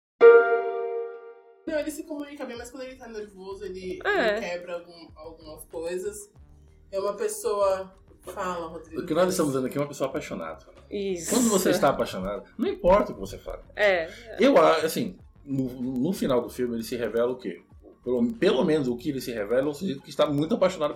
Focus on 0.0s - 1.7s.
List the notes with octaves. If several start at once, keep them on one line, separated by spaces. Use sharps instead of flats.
G4 A#4 F5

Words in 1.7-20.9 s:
Não, ele se comunica bem, mas quando ele tá nervoso, ele, É. ele quebra algum- algumas coisas. É uma pessoa. Fala, Rodrigo. O que nós estamos dizendo aqui é uma pessoa apaixonada. Isso. Quando você está apaixonado, não importa o que você fala. É, Eu acho, assim, no, no final do filme ele se revela o quê? Pelo, pelo menos o que ele se revela é um sujeito que está muito apaixonado